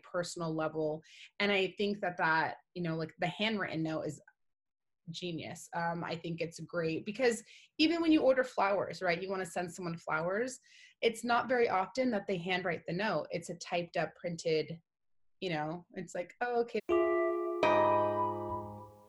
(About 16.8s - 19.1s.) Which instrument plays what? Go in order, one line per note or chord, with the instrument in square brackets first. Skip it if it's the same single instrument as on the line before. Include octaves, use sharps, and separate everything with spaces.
[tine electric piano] F4 G#4 D6 [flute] E5
[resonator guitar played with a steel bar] G#2 G4 D#5 [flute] B5